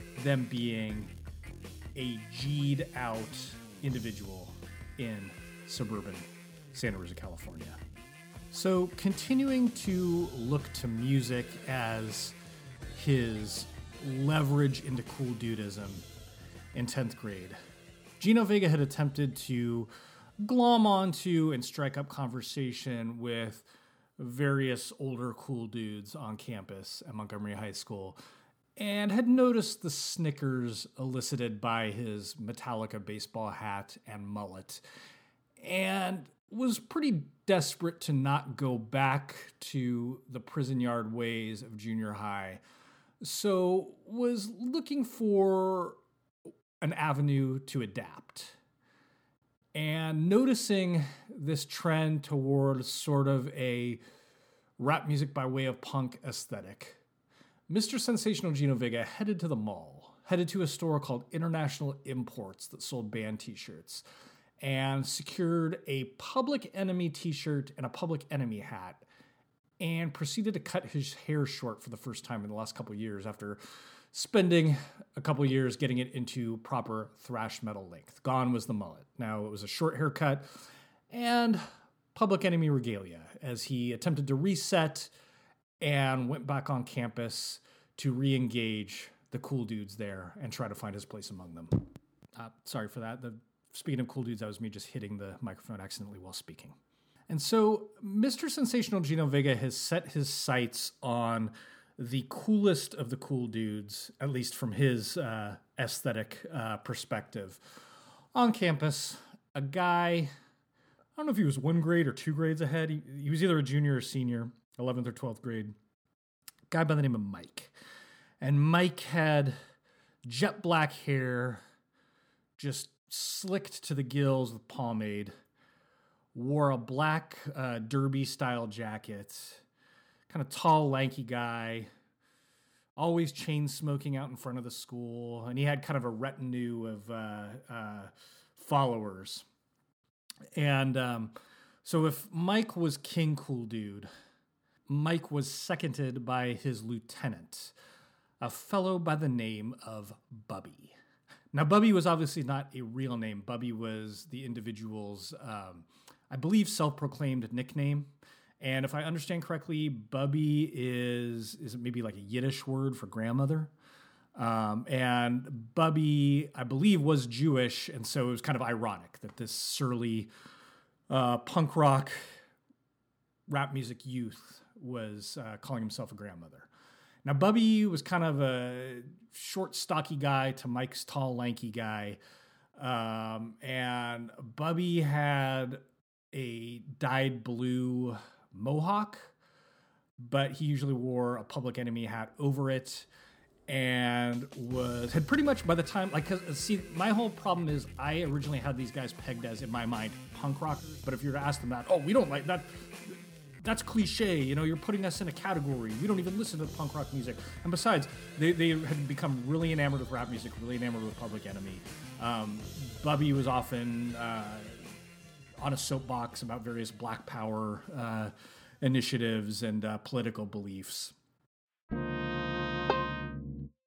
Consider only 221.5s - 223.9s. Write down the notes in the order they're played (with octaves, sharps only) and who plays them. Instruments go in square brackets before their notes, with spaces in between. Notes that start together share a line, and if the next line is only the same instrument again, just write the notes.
[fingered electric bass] C#2 D3 A#3 [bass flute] F3 [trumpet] D#4
[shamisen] C5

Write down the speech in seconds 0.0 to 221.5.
than being a G'd out individual in suburban Santa Rosa, California? So, continuing to look to music as his leverage into cool dudism in 10th grade, Gino Vega had attempted to glom onto and strike up conversation with various older cool dudes on campus at Montgomery High School and had noticed the snickers elicited by his Metallica baseball hat and mullet and was pretty desperate to not go back to the prison yard ways of junior high. So was looking for an avenue to adapt. And noticing this trend toward sort of a rap music by way of punk aesthetic, Mr. Sensational Gino Vega headed to the mall, headed to a store called International Imports that sold band t shirts and secured a Public Enemy t shirt and a Public Enemy hat, and proceeded to cut his hair short for the first time in the last couple years after spending a couple years getting it into proper thrash metal length. Gone was the mullet. Now it was a short haircut and Public Enemy regalia as he attempted to reset and went back on campus to re engage the cool dudes there and try to find his place among them. Uh, sorry for that. The speaking of cool dudes, that was me just hitting the microphone accidentally while speaking. And so, Mr. Sensational Gino Vega has set his sights on the coolest of the cool dudes, at least from his uh, aesthetic uh, perspective, on campus. A guy, I don't know if he was one grade or two grades ahead. He, he was either a junior or senior, 11th or 12th grade. Guy by the name of Mike. And Mike had jet black hair, just slicked to the gills with pomade, wore a black uh, derby style jacket, kind of tall, lanky guy, always chain smoking out in front of the school, and he had kind of a retinue of uh, uh, followers. And um, so, if Mike was King Cool Dude, Mike was seconded by his lieutenant, a fellow by the name of Bubby. Now, Bubby was obviously not a real name. Bubby was the individual's, um, I believe, self-proclaimed nickname. And if I understand correctly, Bubby is is maybe like a Yiddish word for grandmother. Um, and Bubby, I believe, was Jewish, and so it was kind of ironic that this surly uh, punk rock rap music youth was uh, calling himself a grandmother. Now, Bubby was kind of a short, stocky guy to Mike's tall, lanky guy. Um, and Bubby had a dyed blue mohawk, but he usually wore a public enemy hat over it and was had pretty much by the time like cause, see my whole problem is I originally had these guys pegged as in my mind punk rockers, but if you were to ask them that, oh, we don't like that that's cliche. You know, you're putting us in a category. We don't even listen to punk rock music. And besides, they, they had become really enamored with rap music, really enamored with Public Enemy. Um, Bubby was often uh, on a soapbox about various Black Power uh, initiatives and uh, political beliefs.